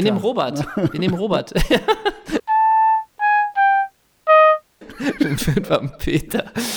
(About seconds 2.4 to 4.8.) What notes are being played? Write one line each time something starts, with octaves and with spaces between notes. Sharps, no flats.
A5
G#5
G5
D#5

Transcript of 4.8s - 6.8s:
Vampeter.